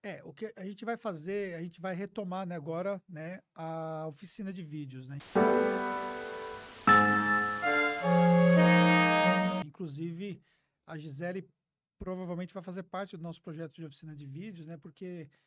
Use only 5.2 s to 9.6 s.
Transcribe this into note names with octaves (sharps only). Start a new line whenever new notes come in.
G3 A3 B3
G#2 E6 A6
D3 F5
F3 G#4 C#5
G#3 A#3 D#4
F#3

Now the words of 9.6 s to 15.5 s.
Inclusive, a Gisele provavelmente vai fazer parte do nosso projeto de oficina de vídeos, né? Porque